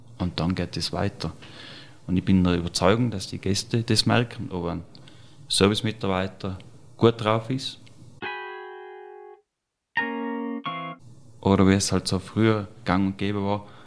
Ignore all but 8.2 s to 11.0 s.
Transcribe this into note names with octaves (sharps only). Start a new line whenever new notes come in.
F#4 G#4 G5 G#5 B5
A#3 C#4 A#4 G#5 A#5
E3 C4 F5 C#6